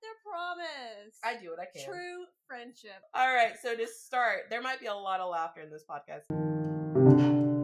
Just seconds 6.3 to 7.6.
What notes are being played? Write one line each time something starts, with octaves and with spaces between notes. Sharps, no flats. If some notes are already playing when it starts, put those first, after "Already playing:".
Already playing: D#3 F3
C3
D3